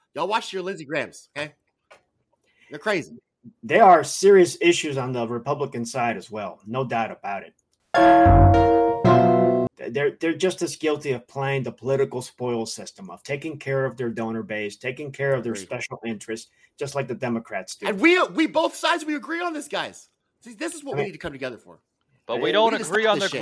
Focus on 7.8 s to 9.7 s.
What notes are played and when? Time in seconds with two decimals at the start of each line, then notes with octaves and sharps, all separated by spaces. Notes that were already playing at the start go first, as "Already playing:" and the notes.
7.94 E4 C#5 F5 A5 G#6
8.26 G1 F#2
8.54 A#4
9.04 B2 F#3 F4 C5 E5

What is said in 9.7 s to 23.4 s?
They're they're just as guilty of playing the political spoil system of taking care of their donor base, taking care of their Agreed. special interests, just like the Democrats do. And we we both sides we agree on this, guys. See, this is what I we need to come together for. But we we don't need to agree on the this shit.